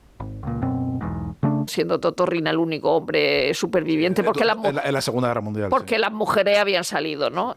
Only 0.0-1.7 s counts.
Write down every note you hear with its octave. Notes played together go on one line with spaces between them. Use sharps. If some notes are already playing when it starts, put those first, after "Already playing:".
G#1
C#2 A#2
D1 F#2 B2 C4
E1 B1 E2 G#2
C#3 A3 C4 D4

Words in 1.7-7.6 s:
Siendo Toto Rina el único hombre superviviente. Porque las en, la, en la Segunda Guerra Mundial. porque las mujeres habían salido, ¿no?